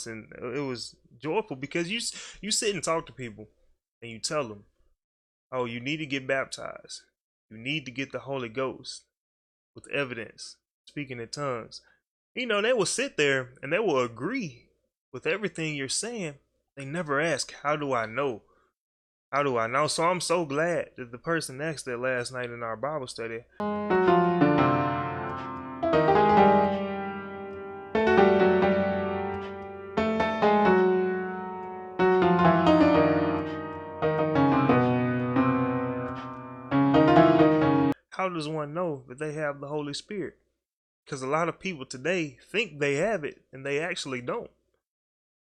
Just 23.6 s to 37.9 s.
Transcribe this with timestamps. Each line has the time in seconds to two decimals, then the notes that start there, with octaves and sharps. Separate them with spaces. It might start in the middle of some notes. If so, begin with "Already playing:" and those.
Already playing: G#3
23.90 F#3 F#4
24.07 F3 F4
24.41 D3 D4
24.58 C3 C4
25.83 E4
25.93 D#3 D#4
26.08 G4
26.15 G#3 G#4
26.29 G#4
26.37 G3 G4
27.95 A3 A4
28.07 F#4
28.17 G3 G4
28.40 F#3 F#4
28.62 G3 G4
29.97 A3 A4
30.20 A3 A4
30.42 G#3 G#4
30.65 F#3 F#4
31.99 F#3 F#4
32.22 F3 F4
32.39 F4
32.45 E3 E4
32.67 D#4
32.81 D4
32.94 D#3 D#4
34.02 D#3 D#4
34.18 D#3 D#4
34.35 C#3 C#4
34.52 C3 C4
34.69 B2 B3
35.36 C3 C4
36.71 C#3 C#4
36.94 D#3 D#4
37.08 F4
37.16 E3 E4
37.39 D#3 D#4
37.61 C#3 C#4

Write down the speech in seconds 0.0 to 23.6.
And it was joyful because you you sit and talk to people and you tell them, Oh, you need to get baptized. You need to get the Holy Ghost with evidence, speaking in tongues. You know, they will sit there and they will agree with everything you're saying, they never ask, How do I know? How do I know? So I'm so glad that the person asked that last night in our Bible study.